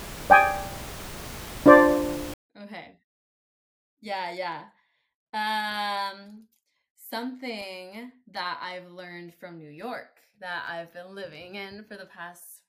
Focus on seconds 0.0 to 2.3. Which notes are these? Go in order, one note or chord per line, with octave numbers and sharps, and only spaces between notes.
D5 G5 G#5 D#6
D4 F4 C5 D5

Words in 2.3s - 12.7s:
okay Yeah, yeah. Um, something that I've learned from New York that I've been living in for the past,